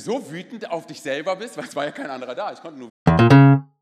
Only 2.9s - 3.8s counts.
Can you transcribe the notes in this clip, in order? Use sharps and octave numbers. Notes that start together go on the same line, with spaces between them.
E2
A#2
C#3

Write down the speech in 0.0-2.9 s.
so wütend auf dich selber bist, weil es war ja kein anderer da, ich konnte nur